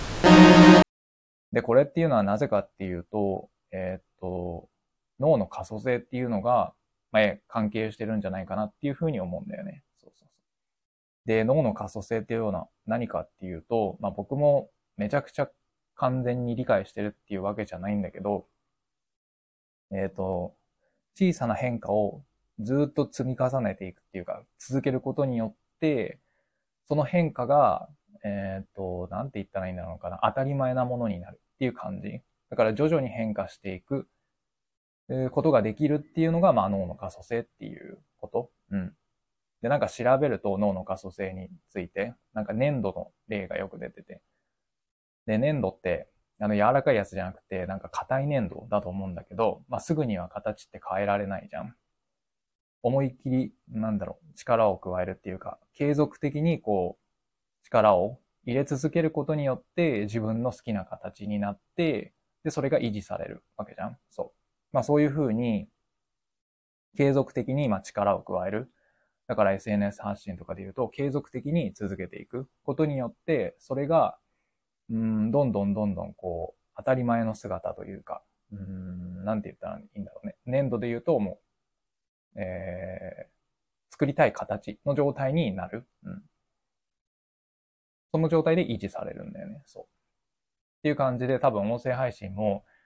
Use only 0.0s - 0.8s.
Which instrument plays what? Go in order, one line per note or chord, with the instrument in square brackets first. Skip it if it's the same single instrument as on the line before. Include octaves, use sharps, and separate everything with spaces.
[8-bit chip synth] F3 F#3 D#4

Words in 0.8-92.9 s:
で、これっていうのはなぜかっていうと、えー、脳の可塑性っていうのが、まあ、関係してるんじゃないかなっていうふうに思うんだよね。そうそうそう。で、脳の可塑性っていうのは何かっていうと、まあ僕もめちゃくちゃ完全に理解してるっていうわけじゃないんだけど、えっ、と、小さな変化をずっと積み重ねていくっていうか、続けることによって、その変化が、えっ、と、なんて言ったらいいんだろうかな、当たり前なものになるっていう感じ。だから徐々に変化していく、ことができるっていうのが、まあ脳の可塑性っていうこと。うん。で、なんか調べると脳の可塑性について、なんか粘土の例がよく出てて。で、粘土って、あの柔らかいやつじゃなくて、なんか硬い粘土だと思うんだけど、まあすぐには形って変えられないじゃん。思いっきり、なんだろう、力を加えるっていうか、継続的にこう、力を入れ続けることによって自分の好きな形になって、で、それが維持されるわけじゃん。そう。まあそういうふうに、継続的にま力を加える。だから SNS 発信とかで言うと、継続的に続けていくことによって、それが、うん、どんどんどんどんこう、当たり前の姿というか、うん、なんて言ったらいいんだろうね。粘土で言うともう、えー、作りたい形の状態になる。うん。その状態で維持されるんだよね。そう。っていう感じで多分音声配信も